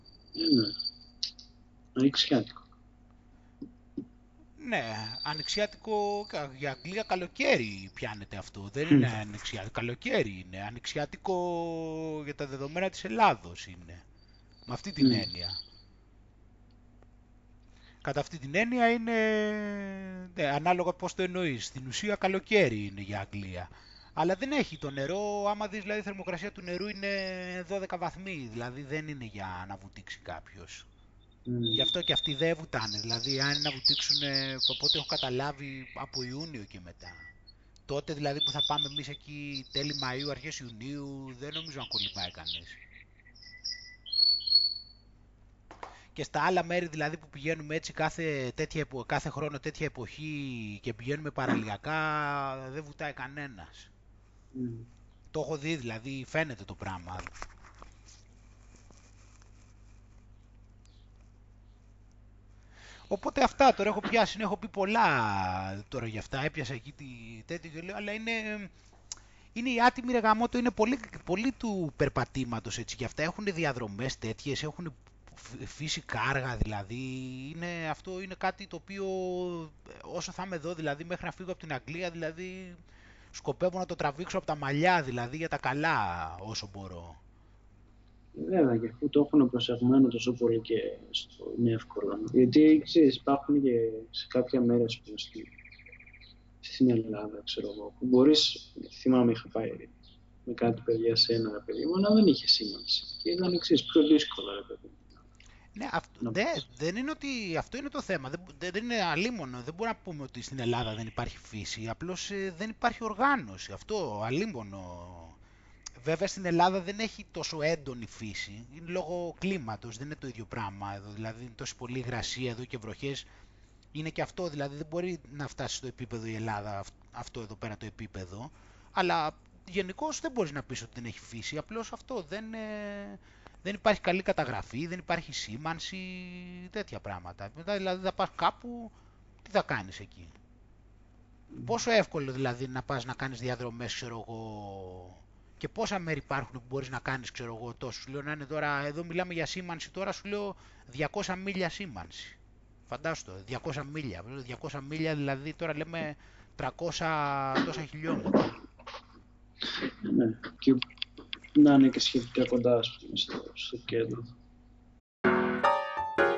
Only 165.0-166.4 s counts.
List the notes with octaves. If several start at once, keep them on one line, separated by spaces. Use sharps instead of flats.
B1 E2 G#2 F#3 E5 F6
C#5 D5 G5 A5 A#5 D#6
A5
F4 G4 G#4 A#4 C#5 F#6